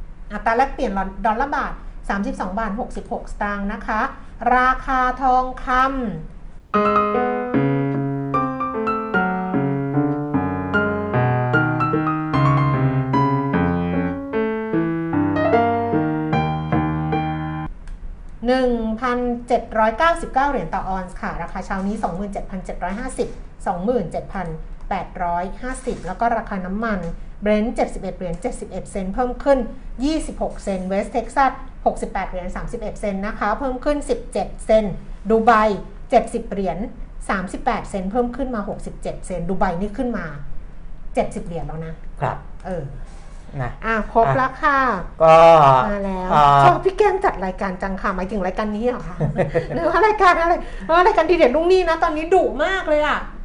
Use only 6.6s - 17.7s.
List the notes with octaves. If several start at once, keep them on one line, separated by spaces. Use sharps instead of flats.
G#3 D#6
E6
D#6
B3
C#3
C#3
C4 D6
D6
A3
E6
F#3 F6
C#3
D3
F#2
G#3 F6
B2
D#3 F6
E6
D#3
D#6
C#2 C6
C#6
C6
C3
C#3 B5
F2
C#4
A3
E3
G2
D#5
E5
A#3 F5
D#3
D#2 G5
D#2
D#3 G5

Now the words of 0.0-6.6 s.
อัตราแลกเปลี่ยนดอลลาร์บาท 32 บาท 66 สตางค์นะคะ ราคาทองคำ